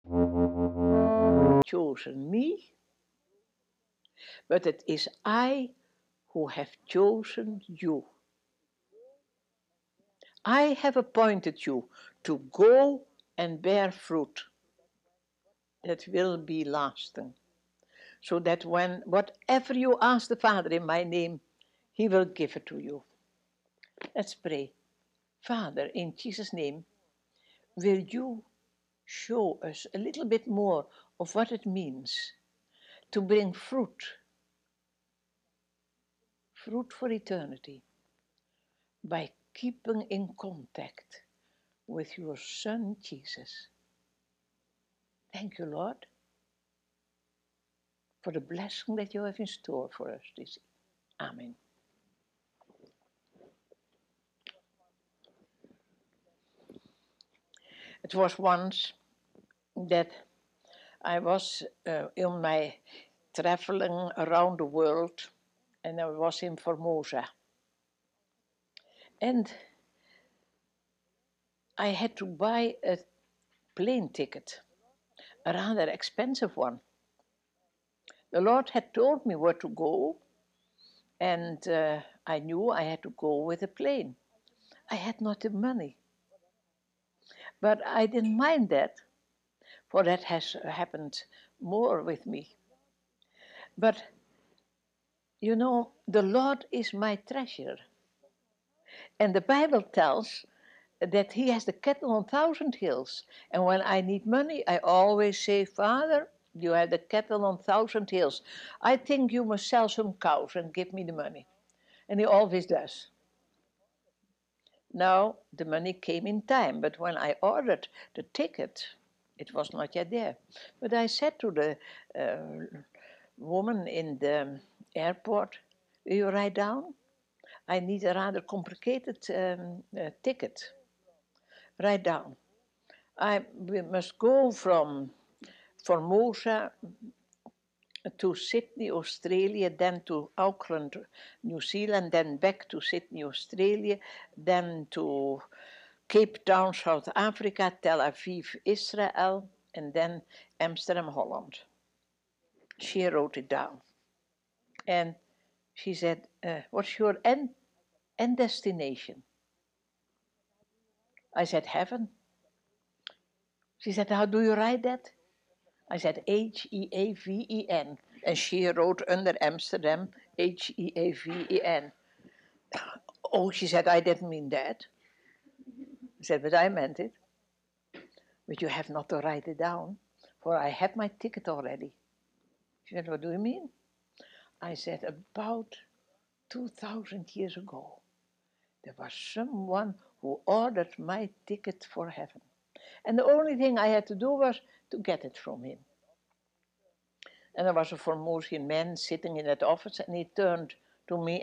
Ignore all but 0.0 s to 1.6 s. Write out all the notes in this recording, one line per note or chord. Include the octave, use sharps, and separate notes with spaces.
F2
F2
F2
F2
A3
F2
C#3